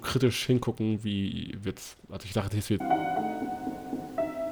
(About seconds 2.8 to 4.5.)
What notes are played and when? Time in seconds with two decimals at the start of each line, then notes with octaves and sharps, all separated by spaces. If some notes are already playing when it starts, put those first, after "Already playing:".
Already playing: E3 G3 C4 F5 F#5
2.90 D#4 F#5
3.16 A3 F#5
3.42 C4
3.67 C4
3.93 C4
4.18 D#4 E5